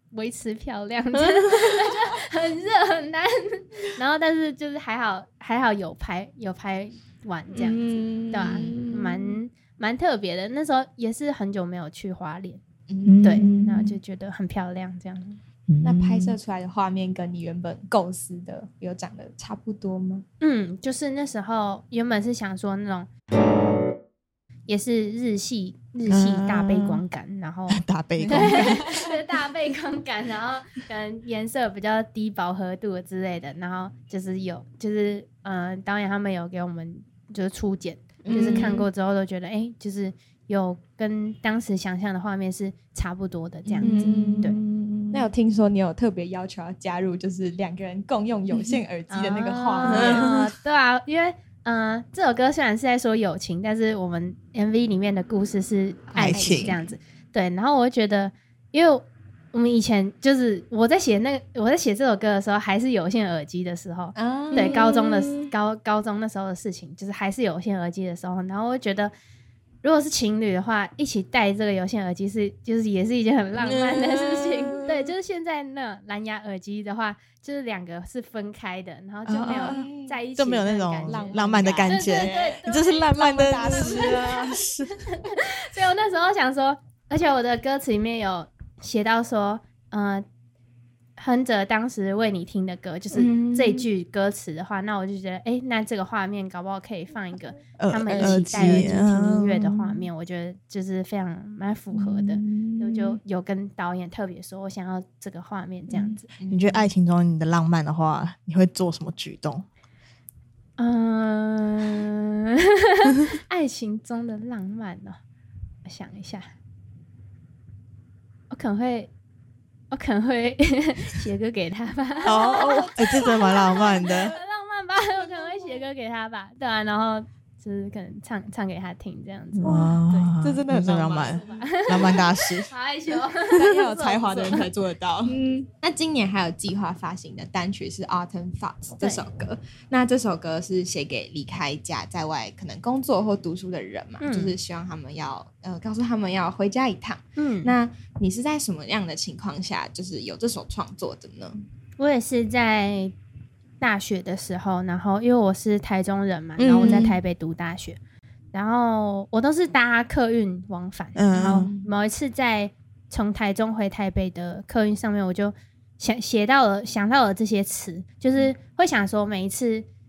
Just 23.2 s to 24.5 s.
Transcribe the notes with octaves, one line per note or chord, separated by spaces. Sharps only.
G#2 B2 F#3 A3 D4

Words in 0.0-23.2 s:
维持漂亮，真 的就很热很难。然后但是就是还好还好有拍有拍完这样子，嗯对吧、蛮蛮特别的。那时候也是很久没有去花莲。嗯，对，然后就觉得很漂亮，这样。那拍摄出来的画面跟你原本构思的有长得差不多吗？嗯，就是那时候原本是想说那种